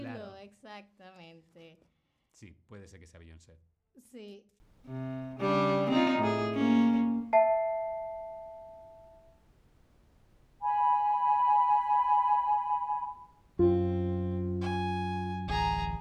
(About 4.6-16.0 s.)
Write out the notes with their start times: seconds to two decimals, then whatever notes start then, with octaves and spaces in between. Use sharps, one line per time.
4.86 C3
5.40 C#3 G3 D4
5.90 C4 D#4 F4
6.19 A2 G#4
6.54 A#3 C#4
7.33 E5 A5 C7
10.62 G#5 B5
13.59 F#2 C4 F4
14.62 G#5
15.48 D1 A1 G#4 A#5